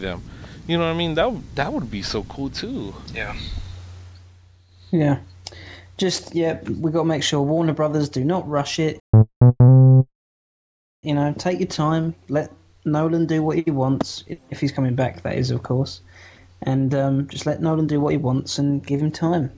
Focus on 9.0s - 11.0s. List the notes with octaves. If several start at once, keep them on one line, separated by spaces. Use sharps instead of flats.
A2
B2
B2
C3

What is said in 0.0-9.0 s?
them. You know what I mean? That would- that would be so cool too. Yeah. Yeah. Just yeah, we got to make sure Warner Brothers do not rush it.